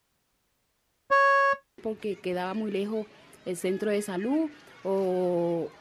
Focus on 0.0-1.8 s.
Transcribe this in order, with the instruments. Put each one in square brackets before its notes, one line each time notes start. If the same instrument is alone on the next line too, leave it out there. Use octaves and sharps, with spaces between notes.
[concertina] C#5